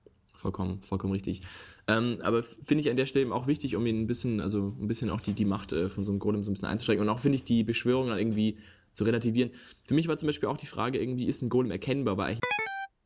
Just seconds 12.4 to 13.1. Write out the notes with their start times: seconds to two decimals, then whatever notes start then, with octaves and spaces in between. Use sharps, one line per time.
12.43 B4
12.51 G#5
12.59 A4
12.66 G5